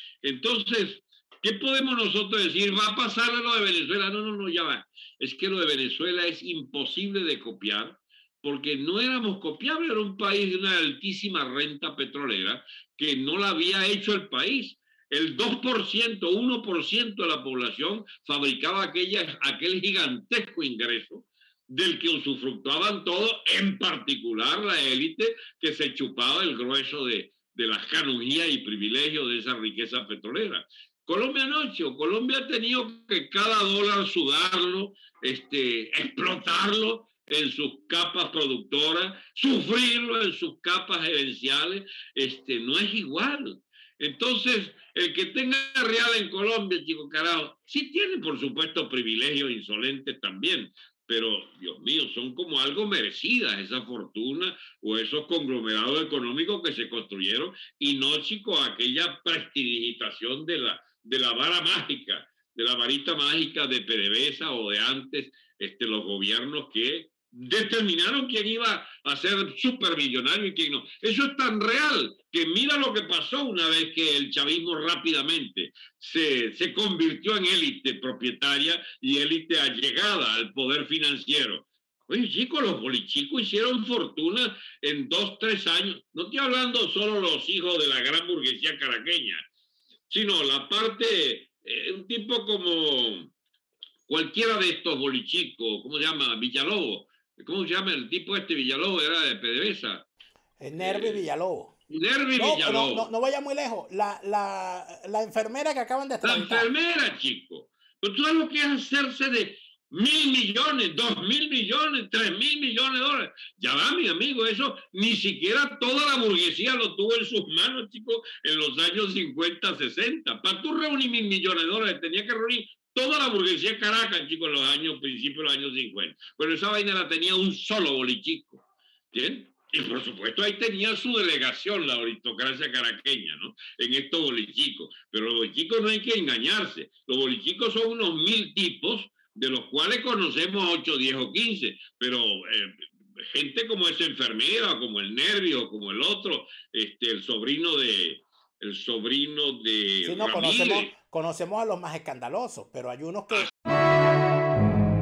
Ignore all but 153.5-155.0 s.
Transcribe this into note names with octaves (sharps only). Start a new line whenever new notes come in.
D3 E4 F#4 E5
A1 G#2